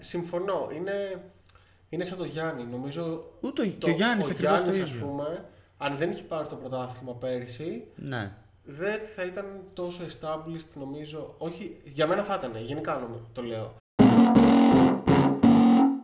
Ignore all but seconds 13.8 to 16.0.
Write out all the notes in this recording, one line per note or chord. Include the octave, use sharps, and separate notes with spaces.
C2 A#2 G#3 C4
A#3 C#4
C#2 C#3 A#3 C#4
G1 F2 C3
G1 F2 C#3
G#1 G#2 A#3 C#4